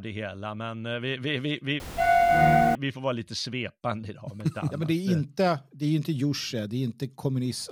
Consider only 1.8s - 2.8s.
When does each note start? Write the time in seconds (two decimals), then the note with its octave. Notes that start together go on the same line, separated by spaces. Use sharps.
1.98 F5 F#5
2.29 D#2 D#3 F3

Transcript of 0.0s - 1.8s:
det hela. Men eh, vi, vi, vi,